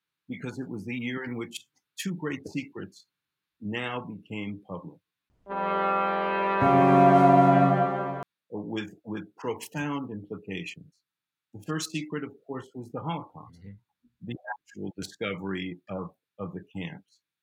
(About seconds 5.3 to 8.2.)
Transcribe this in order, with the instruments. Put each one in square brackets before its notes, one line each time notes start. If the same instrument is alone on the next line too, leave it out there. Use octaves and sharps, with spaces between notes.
[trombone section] F2 G3
[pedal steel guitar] C#3 F#3 [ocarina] F5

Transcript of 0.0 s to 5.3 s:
because it was the year in which two great secrets now became public